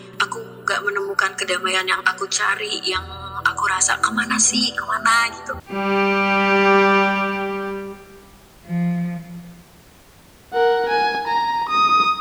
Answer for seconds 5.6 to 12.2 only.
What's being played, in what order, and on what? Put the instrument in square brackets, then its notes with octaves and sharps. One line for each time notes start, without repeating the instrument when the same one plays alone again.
[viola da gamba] G3 G4
[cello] F3
[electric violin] A#4 F#5
G#5
A#5
D#6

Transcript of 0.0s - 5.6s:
Aku gak menemukan kedamaian yang aku cari, yang aku rasa ke mana sih, ke mana gitu.